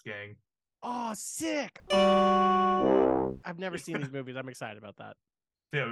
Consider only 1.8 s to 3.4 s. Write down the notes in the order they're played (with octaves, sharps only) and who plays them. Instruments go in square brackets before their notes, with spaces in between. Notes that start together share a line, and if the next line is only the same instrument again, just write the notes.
[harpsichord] G3 D5 [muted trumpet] F#4
[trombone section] C2